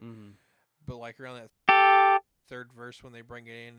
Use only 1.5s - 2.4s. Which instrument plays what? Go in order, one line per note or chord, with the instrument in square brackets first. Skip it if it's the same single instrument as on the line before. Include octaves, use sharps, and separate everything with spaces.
[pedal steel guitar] G4 A4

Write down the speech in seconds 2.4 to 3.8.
third verse when they bring it in,